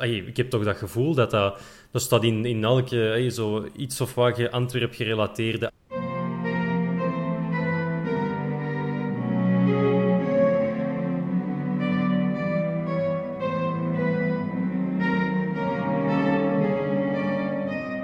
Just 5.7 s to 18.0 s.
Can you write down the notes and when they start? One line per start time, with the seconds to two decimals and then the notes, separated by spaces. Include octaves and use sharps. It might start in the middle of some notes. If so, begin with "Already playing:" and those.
5.91 C3 F3 A#3 C5
6.45 A#4
6.98 E3 A3 C4 C5
7.52 B4
8.06 D3 G3 B3 A#4
8.60 A#4
9.12 B2 F#3 A3 C#4
9.66 G#4
10.19 D3 F3 A3 C4 C#5
11.27 D3 F#3 B3
11.80 D5
12.33 E3 G3 B3 D5
12.87 C#5
13.40 A2 E3 G3 B3 C5
13.95 B4
14.47 D#3 F#3 A3 C4
15.01 A#4
15.55 C3 D#3 G3 A#3 C#4 A#4
16.08 A4
16.61 D3 G3 A#3 C#4 G#4
17.14 D5
17.68 A#2 G3 C4 D#5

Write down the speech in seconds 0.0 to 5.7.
Ik heb toch dat gevoel dat dat... Dat staat in, in elke zo iets of wat ge- Antwerp-gerelateerde